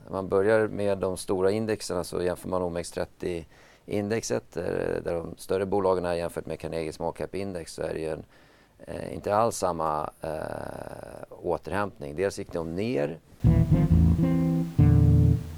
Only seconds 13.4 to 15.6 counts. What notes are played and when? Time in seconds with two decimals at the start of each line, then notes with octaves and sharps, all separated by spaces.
13.44 D#1 A1 D#2 E3
13.70 G1 D#3 F3 C4
13.90 A1 E2
14.18 E3 C4
14.79 E2 A#2 D3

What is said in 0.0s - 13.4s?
Man börjar med de stora indexerna så alltså jämför man OMX30 indexet där, eh, där de större bolagen är jämfört med Carnegie Small Cap Index så är det ju en, eh, inte alls samma återhämtning. Dels gick de ner